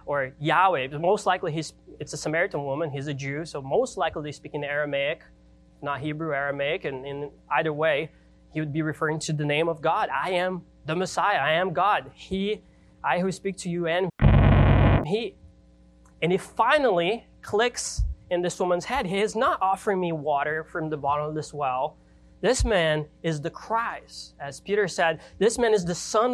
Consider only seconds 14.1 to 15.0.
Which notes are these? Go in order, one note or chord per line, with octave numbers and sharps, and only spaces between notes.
G1 C#2